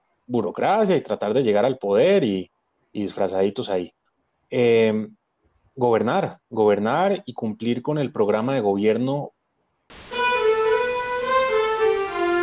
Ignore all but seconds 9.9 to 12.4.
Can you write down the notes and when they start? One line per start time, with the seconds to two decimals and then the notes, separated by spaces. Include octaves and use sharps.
10.12 B4
10.41 A4
10.69 B4
11.26 C5
11.53 A4
11.82 G4
12.11 F4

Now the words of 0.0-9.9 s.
burocracia y tratar de llegar al poder y, disfrazaditos ahí. Eh, gobernar, gobernar y cumplir con el programa de gobierno